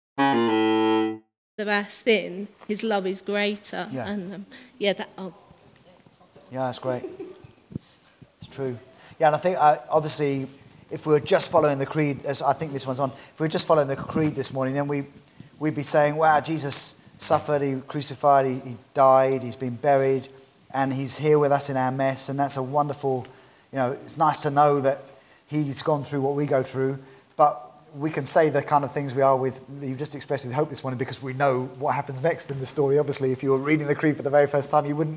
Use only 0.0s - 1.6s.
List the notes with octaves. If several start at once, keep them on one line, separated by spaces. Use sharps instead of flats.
C#3
A#2
A2